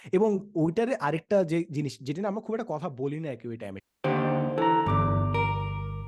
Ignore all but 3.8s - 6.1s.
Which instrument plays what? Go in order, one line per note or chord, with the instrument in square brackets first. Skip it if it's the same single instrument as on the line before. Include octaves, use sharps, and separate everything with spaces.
[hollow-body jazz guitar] D#2 D3 G4 [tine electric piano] C5
[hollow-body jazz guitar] E3 [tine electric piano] A4 A#5
[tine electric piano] G1 D6 [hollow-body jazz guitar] E2 G2
[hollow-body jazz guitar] A#4